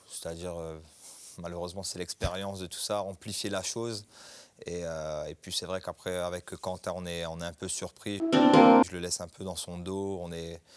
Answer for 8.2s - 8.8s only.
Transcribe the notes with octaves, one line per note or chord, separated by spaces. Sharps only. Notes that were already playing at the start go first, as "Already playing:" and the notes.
Already playing: E4
C4 D4
A#3 C4